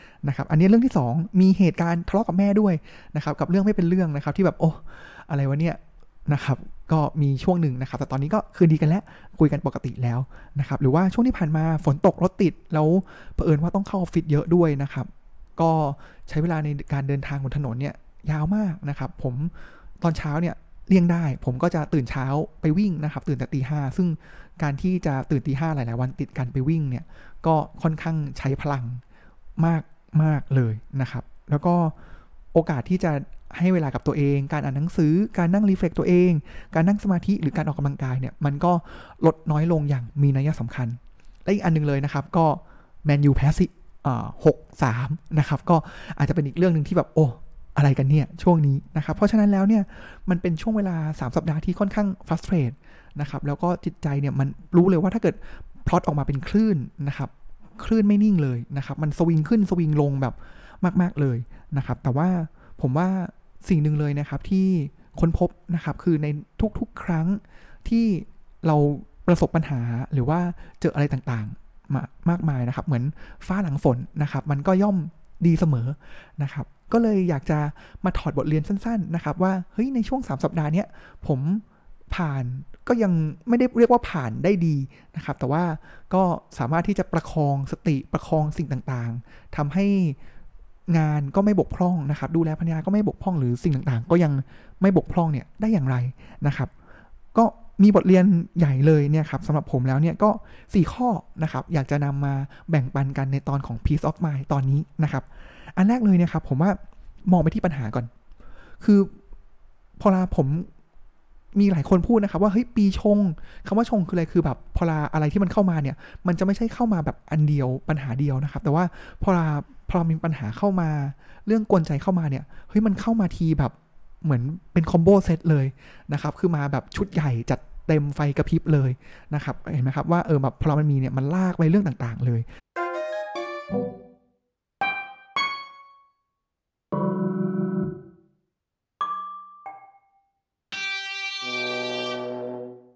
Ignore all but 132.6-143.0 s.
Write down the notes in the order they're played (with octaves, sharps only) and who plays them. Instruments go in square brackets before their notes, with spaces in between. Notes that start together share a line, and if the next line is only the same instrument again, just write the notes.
[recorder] F4 [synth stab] C5 F5 G5
[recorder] D#5
[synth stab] G#5
[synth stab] F4 C#6 D6 [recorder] D5
[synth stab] A#1 G3 B3
[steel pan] G5
C#6
[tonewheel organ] D3 F3 G3 E4 F#4
[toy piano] D6
G5
[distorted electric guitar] G4
[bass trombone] B2